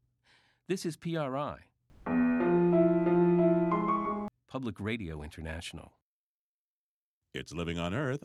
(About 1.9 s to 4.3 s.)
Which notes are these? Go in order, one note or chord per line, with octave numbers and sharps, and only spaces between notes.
E2
F3
E4
F3
E4
G#3 C6
C#6
G#3 C#6